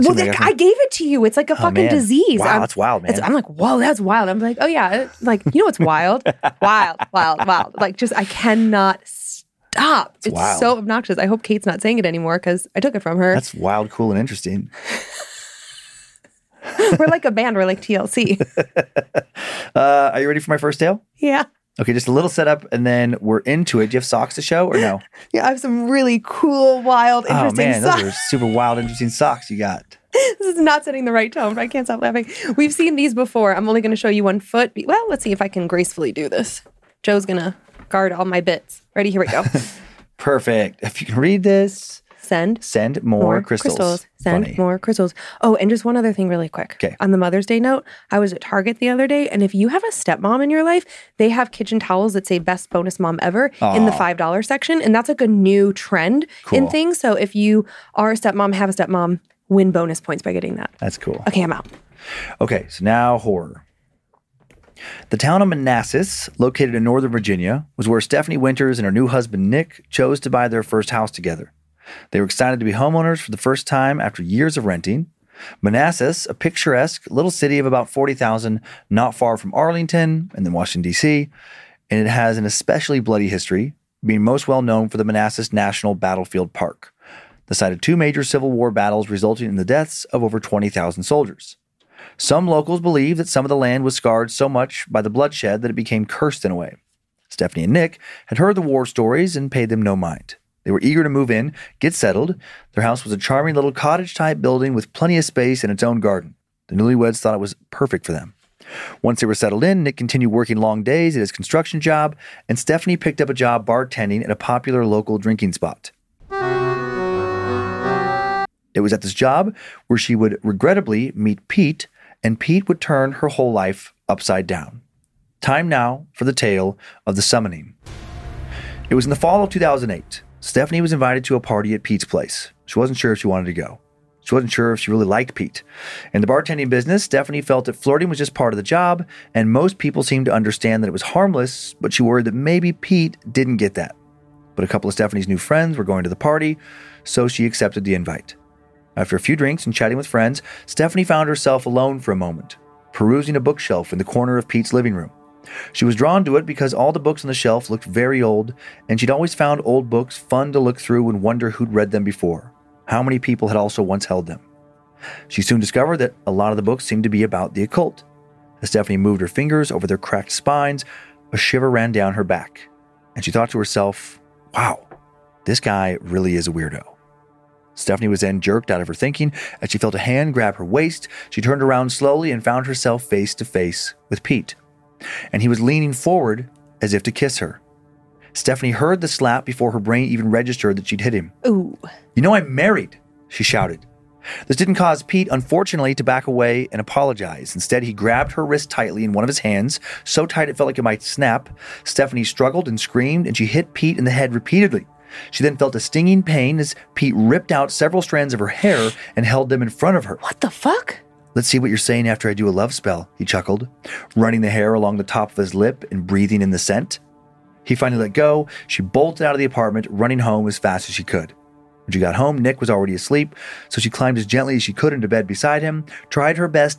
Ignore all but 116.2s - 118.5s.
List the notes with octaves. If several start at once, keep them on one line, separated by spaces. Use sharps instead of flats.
G4
C3 F#4
C3
B3
F#3
G2
G2
B3
F#3
C3 G4